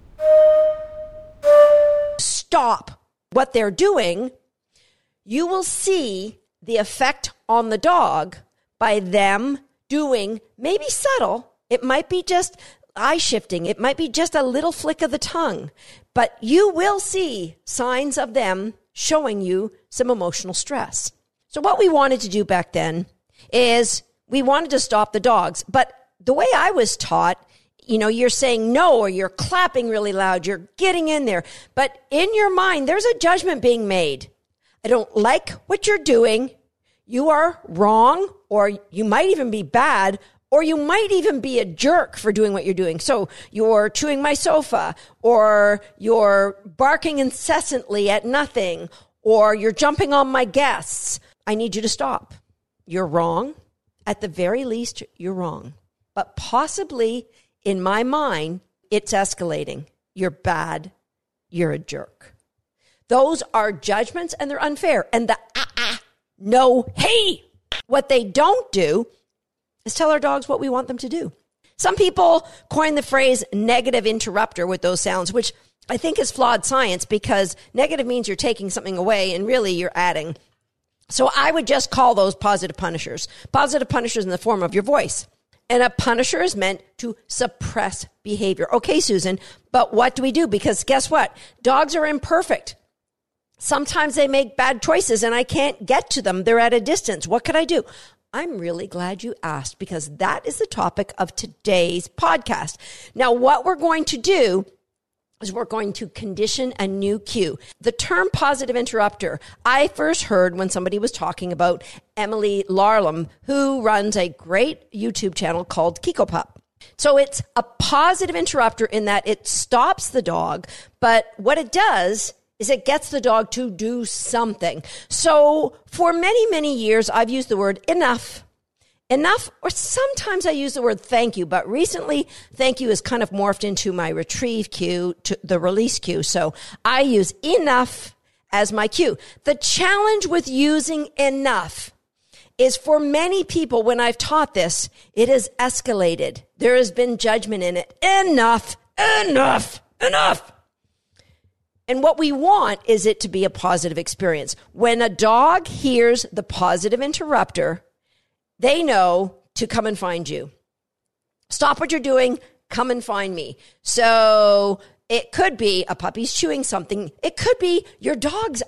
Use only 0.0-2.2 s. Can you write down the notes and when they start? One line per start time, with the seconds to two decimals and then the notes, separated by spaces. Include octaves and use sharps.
0.20 D#5
1.45 D5